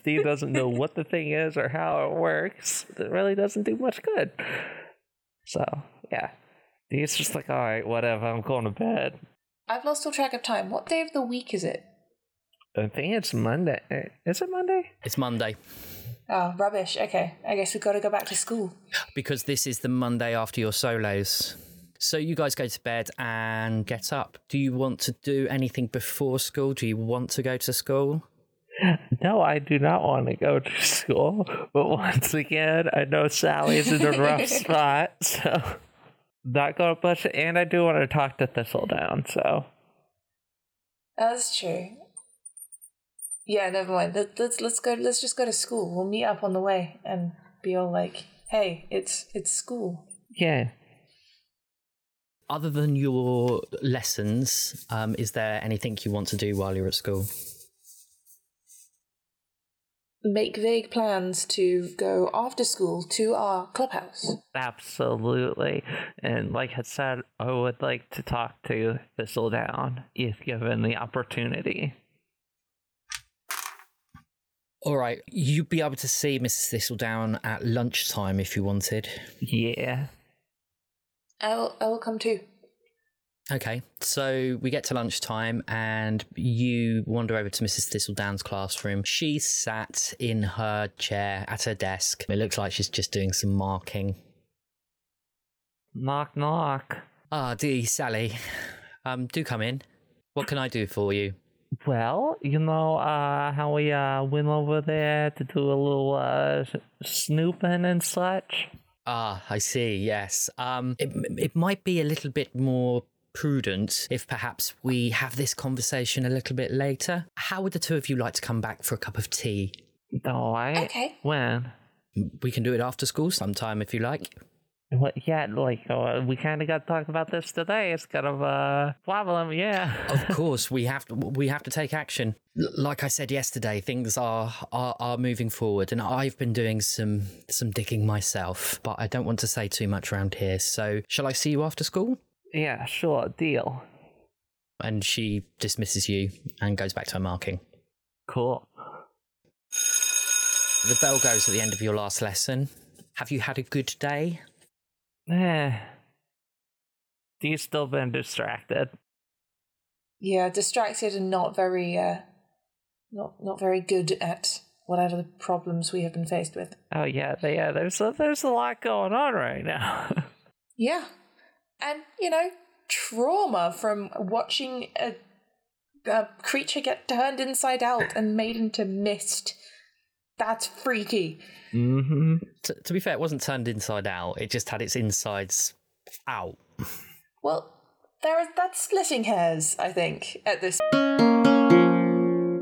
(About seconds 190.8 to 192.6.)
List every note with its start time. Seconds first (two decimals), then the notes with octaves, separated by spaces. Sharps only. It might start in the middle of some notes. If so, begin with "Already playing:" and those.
Already playing: D#5
190.92 C#4
191.19 A#3
191.45 C#4
191.70 F3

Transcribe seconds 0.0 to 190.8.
Dee doesn't know what the thing is or how it works, it really doesn't do much good. So, yeah, He's just like, all right, whatever. I'm going to bed. I've lost all track of time. What day of the week is it? I think it's Monday. Is it Monday? It's Monday Oh, rubbish. Okay. I guess we've got to go back to school. because this is the Monday after your solos. So you guys go to bed and get up. Do you want to do anything before school? Do you want to go to school? No, I do not want to go to school. But once again, I know Sally's in a rough spot, so not going to push it. And I do want to talk to Thistledown, so That's true. Yeah, never mind. Let, let's let's go. Let's just go to school. We'll meet up on the way and be all like, "Hey, it's it's school." yeah. Other than your lessons, um, is there anything you want to do while you're at school? Make vague plans to go after school to our clubhouse. Absolutely. And like I said, I would like to talk to Thistledown if given the opportunity. All right, you'd be able to see Mrs. Thistledown at lunchtime if you wanted. Yeah. I will. I will come too. Okay, so we get to lunchtime and you wander over to Mrs. Thistledown's classroom. She's sat in her chair at her desk. It looks like she's just doing some marking. Knock, knock. Ah, dear Sally, um, do come in. What can I do for you? Well, you know uh, how we uh, went over there to do a little uh, snooping and such? Ah, I see. Yes. Um, it, it might be a little bit more prudent if perhaps we have this conversation a little bit later. How would the two of you like to come back for a cup of tea? All right. Okay. When? We can do it after school sometime if you like. What? Yeah, like uh, we kind of got to talk about this today. It's kind of a problem. Yeah. Of course, we have to. We have to take action. L- Like I said yesterday, things are, are are moving forward, and I've been doing some some digging myself. But I don't want to say too much around here. So, shall I see you after school? Yeah. Sure. Deal. And she dismisses you and goes back to her marking. Cool. The bell goes at the end of your last lesson. Have you had a good day? Eh. Dee's still been distracted. Yeah, distracted and not very, uh, not not very good at whatever the problems we have been faced with. Oh yeah, yeah. There's a, there's a lot going on right now. Yeah, and you know, trauma from watching a, a creature get turned inside out and made into mist. That's freaky. mm-hmm. T- to be fair, it wasn't turned inside out. It just had its insides out. Well, there is that's splitting hairs. I think at this